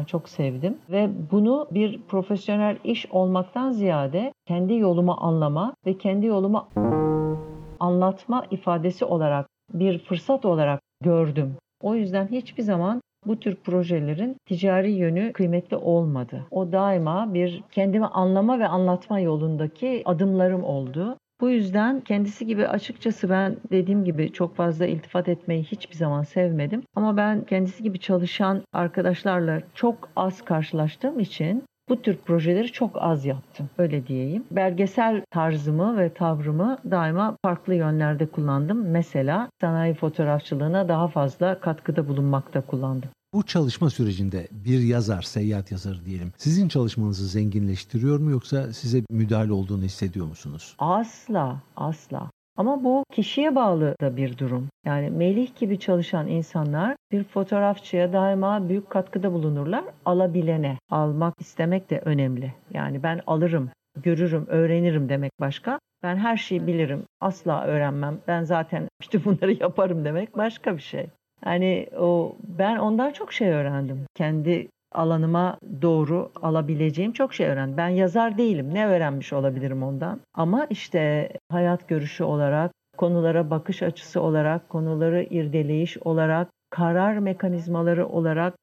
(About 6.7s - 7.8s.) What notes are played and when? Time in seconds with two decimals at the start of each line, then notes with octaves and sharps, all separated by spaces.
6.76 G#2
6.84 A#2
6.91 D#3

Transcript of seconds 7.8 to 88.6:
anlatma ifadesi olarak bir fırsat olarak gördüm. O yüzden hiçbir zaman bu tür projelerin ticari yönü kıymetli olmadı. O daima bir kendimi anlama ve anlatma yolundaki adımlarım oldu. Bu yüzden kendisi gibi açıkçası ben dediğim gibi çok fazla iltifat etmeyi hiçbir zaman sevmedim. Ama ben kendisi gibi çalışan arkadaşlarla çok az karşılaştığım için bu tür projeleri çok az yaptım. Öyle diyeyim. Belgesel tarzımı ve tavrımı daima farklı yönlerde kullandım. Mesela sanayi fotoğrafçılığına daha fazla katkıda bulunmakta kullandım. Bu çalışma sürecinde bir yazar, seyahat yazarı diyelim. Sizin çalışmanızı zenginleştiriyor mu yoksa size müdahale olduğunu hissediyor musunuz? Asla, asla. Ama bu kişiye bağlı da bir durum. Yani Melih gibi çalışan insanlar bir fotoğrafçıya daima büyük katkıda bulunurlar. Alabilene, almak istemek de önemli. Yani ben alırım, görürüm, öğrenirim demek başka. Ben her şeyi bilirim, asla öğrenmem. Ben zaten bütün bunları yaparım demek başka bir şey. Yani o ben ondan çok şey öğrendim. Kendi alanıma doğru alabileceğim çok şey öğrendim. Ben yazar değilim. Ne öğrenmiş olabilirim ondan? Ama işte hayat görüşü olarak, konulara bakış açısı olarak, konuları irdeleyiş olarak, karar mekanizmaları olarak,